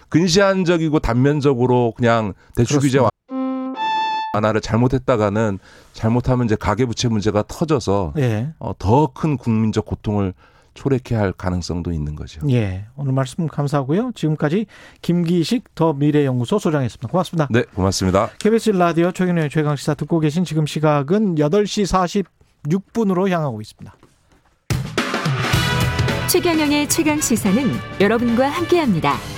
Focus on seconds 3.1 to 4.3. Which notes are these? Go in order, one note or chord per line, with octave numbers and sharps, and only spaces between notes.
C4
A5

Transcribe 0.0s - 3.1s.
근시안적이고 단면적으로 그냥 대출 규제 그렇습니다.